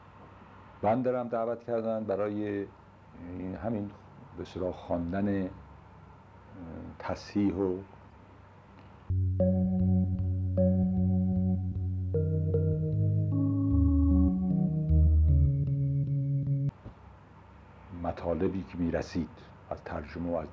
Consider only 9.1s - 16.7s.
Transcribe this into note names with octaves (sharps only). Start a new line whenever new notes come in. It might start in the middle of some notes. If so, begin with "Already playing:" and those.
Already playing: F#2
F#3
F#2
F#2
F#3
F#2
F#2
F#2
D#3
D#3
G#2
C#4
D#2
F#3
D#3
D#2
C#3
C#3
C#3
C#3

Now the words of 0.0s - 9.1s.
بندرم دعوت کردن برای همین به صلاح خواندن تصحیح و